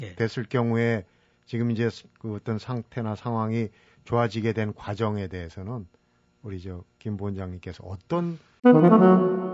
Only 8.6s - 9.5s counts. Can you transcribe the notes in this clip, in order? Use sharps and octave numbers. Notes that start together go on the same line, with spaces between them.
B3
D#3
F3
A3
F#3